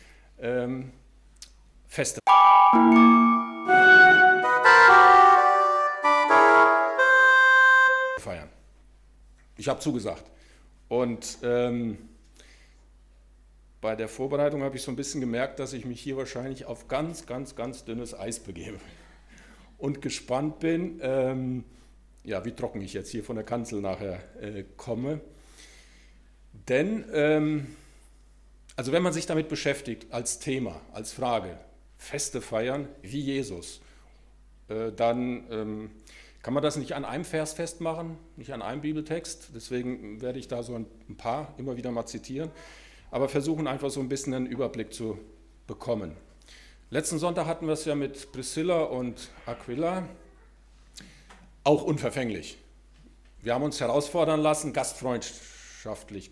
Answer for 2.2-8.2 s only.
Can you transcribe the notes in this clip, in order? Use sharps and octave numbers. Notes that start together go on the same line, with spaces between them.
G5 G#5 B5 D6
A#3 E4
D6 C#7
F#4 F#5
B4 D#5
A#4 C5 A5 B5
F#4 G4
D5
D4 B5 D6
E4 G#4 A#4 C#5
C5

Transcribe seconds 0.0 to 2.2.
Ähm, Feste